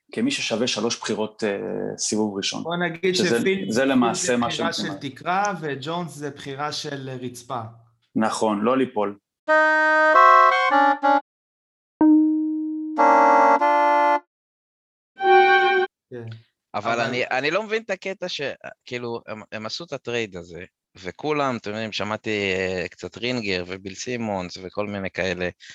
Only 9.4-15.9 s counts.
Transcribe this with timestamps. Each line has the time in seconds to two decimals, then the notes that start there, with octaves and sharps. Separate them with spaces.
9.48 D#4 D#5
10.14 F#4 C5 E5
10.51 C5 F#5 C6 C#6
10.71 C#4 D4 D5
11.03 C#4 D4
12.01 D#4
12.98 A#3 C#4 D4
13.60 D4 F4
15.22 F#4 G5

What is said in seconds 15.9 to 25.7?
כן. אבל, אבל... אני, אני לא מבין את הקטע שכאילו הם, הם עשו את ה trade הזה, וכולם, אתם יודעים, שמעתי uh, קצת רינגר וביל סימונס וכל מיני כאלה,